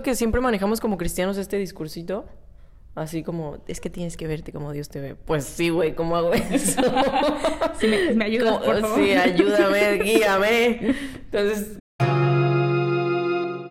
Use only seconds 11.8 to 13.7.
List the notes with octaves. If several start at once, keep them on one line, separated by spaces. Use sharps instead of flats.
C#3 E3 F#3 F4 F5 D#6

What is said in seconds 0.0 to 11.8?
que siempre manejamos como cristianos este discursito, así como, es que tienes que verte como Dios te ve. Pues sí, güey, ¿cómo hago eso? Si me, me ayudas, por favor. Sí, ayúdame, guíame. Entonces,